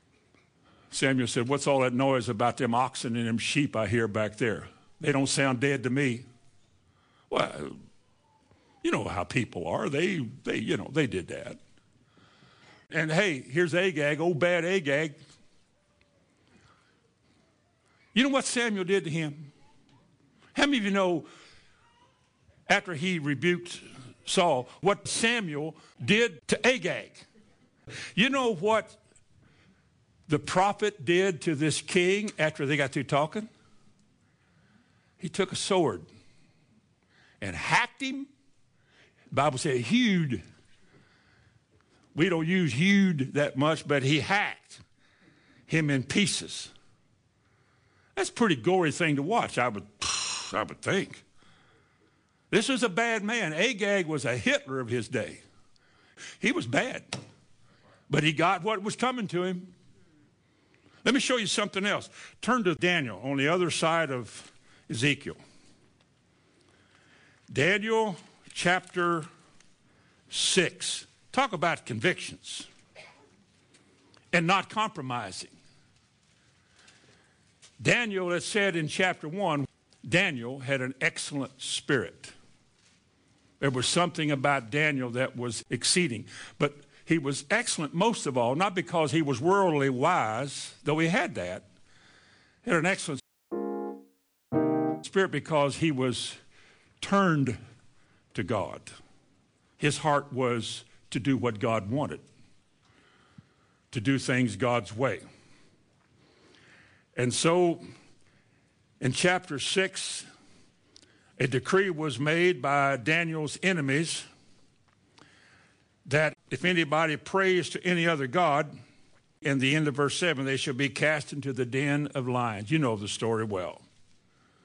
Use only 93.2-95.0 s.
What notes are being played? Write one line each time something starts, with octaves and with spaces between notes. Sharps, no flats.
G#3 C#4 F4 A#4
C3 D#3 A#3 D#4 G4